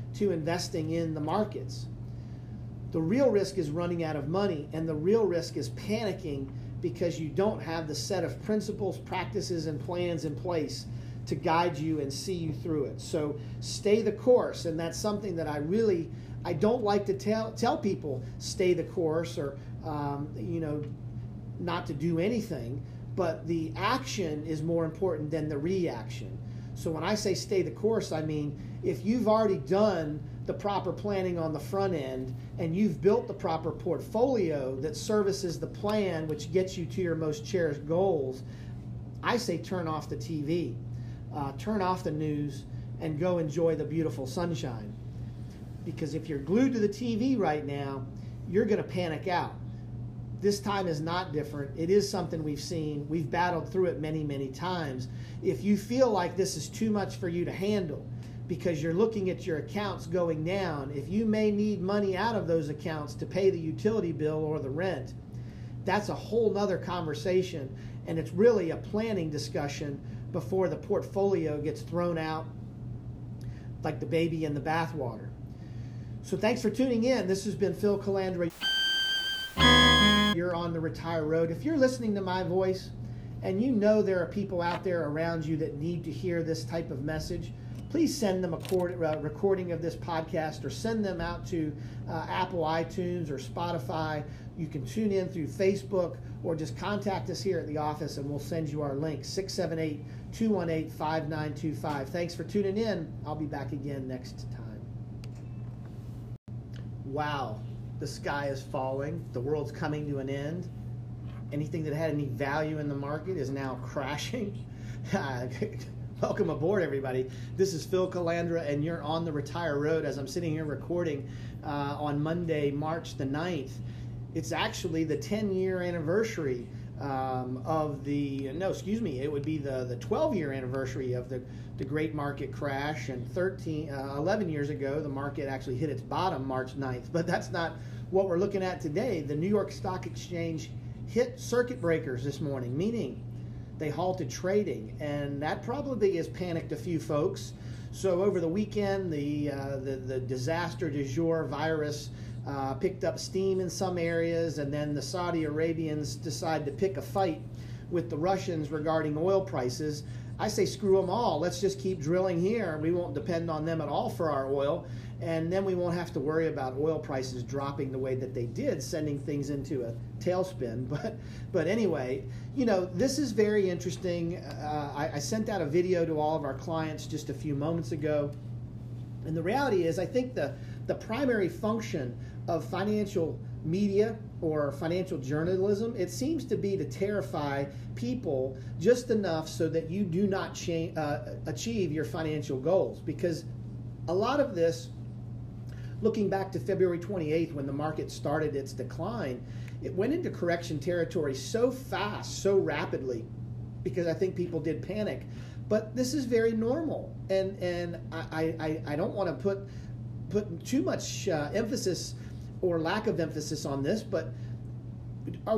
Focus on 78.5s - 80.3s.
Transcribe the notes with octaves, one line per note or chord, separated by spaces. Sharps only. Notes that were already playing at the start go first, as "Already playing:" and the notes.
G6
D#2 B3 C6 G#6
G#3